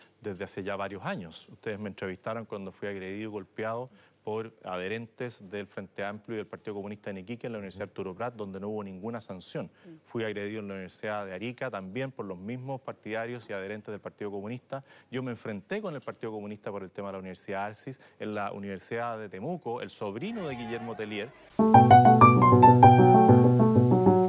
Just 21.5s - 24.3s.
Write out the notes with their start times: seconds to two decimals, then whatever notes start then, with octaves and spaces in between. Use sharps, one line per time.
21.59 A3
21.74 B2 G5
21.90 B2 F#5
22.05 A3 F#5
22.21 B2 D6
22.36 F#3
22.42 C6
22.52 B2
22.63 A5
22.67 B2
22.83 B2 G5
22.98 F#3
23.14 A3
23.29 B2
23.44 B2
23.59 A3
23.75 B2
23.91 F#3
24.06 F#3